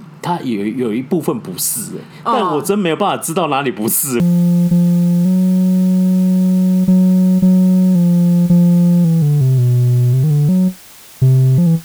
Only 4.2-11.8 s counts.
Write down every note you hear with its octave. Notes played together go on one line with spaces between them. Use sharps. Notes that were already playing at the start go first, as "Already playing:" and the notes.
Already playing: F3
F3
F#3
F#3
F#3
F3
F3
E3
D3
C3
B2
C3
D#3
D3
F#3
C3
F3
E3